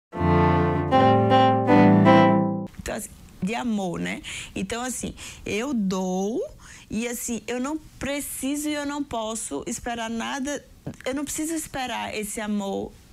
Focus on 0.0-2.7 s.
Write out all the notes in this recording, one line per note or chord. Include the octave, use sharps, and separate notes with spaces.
F2 D3 F3 A3
A2 G3 C4
C4
A2 E3 G3 B3 D4
C4 E4